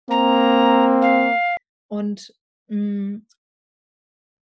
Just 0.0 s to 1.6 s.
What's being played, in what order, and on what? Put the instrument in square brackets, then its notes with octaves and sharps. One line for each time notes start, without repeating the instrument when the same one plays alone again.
[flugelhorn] A#3 [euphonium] C4 [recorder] A#5
[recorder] F5